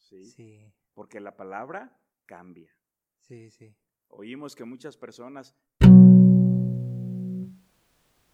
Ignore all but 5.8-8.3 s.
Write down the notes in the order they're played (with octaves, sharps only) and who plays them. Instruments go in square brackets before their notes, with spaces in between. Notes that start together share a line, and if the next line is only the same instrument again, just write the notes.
[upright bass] B2 F#3